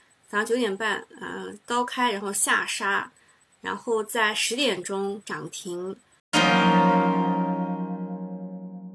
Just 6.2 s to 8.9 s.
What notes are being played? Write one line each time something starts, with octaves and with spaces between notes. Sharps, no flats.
F3 F#3 A#3 C#4 D#4 F4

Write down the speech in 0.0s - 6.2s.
早上九点半，呃，高开，然后下杀，然后在十点钟涨停，